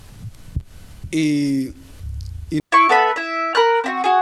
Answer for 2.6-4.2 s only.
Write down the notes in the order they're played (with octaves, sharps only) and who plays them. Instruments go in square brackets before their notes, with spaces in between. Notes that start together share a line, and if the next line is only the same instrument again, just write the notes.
[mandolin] E4 C#6
B3 A4 E5 B5
E4 E5
A#4 B5 F6 F#6
C4 E4 F#4
F#4 G#4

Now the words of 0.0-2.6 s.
Y, y